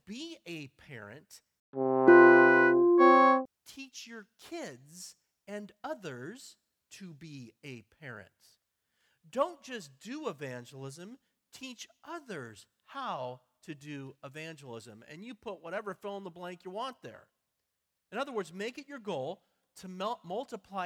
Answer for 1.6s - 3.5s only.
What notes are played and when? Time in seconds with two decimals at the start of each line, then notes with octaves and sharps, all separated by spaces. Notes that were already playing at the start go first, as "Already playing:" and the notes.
1.76 C3
2.08 F4 B4
2.99 C4 C#5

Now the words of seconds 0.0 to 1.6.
be a parent,